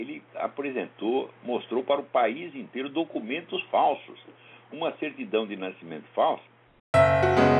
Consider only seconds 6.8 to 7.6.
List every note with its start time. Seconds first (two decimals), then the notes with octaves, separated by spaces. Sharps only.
6.94 F#1 E5
7.23 F#4
7.37 C#3 G#3 B3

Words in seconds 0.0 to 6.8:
Ele apresentou, mostrou para o país inteiro documentos falsos, uma certidão de nascimento falsa